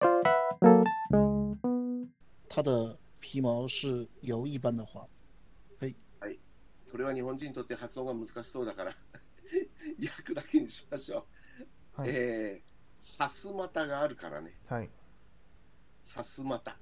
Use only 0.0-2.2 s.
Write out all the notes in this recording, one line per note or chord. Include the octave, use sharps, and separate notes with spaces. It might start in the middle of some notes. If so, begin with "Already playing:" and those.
F4 C5 D5
B4 E5 F#5 B5
F#3 A#3 A4
A5
C#2 G#3
B3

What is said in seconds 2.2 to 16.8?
它的皮毛是油一般的滑。はい。はい。これは日本人にとって発音が難しそうだから訳だけにしましょう。はい、えー、さすまたがあるからね。はい。さすまた。